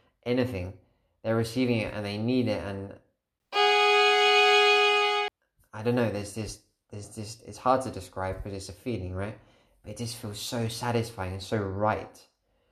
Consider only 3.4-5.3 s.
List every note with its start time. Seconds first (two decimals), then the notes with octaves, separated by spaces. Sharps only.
3.54 G#4 F#5